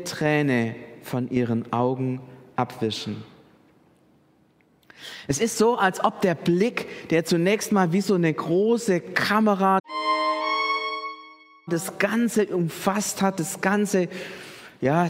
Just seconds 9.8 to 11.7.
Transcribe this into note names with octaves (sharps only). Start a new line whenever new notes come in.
D#4 A4 C6
C#6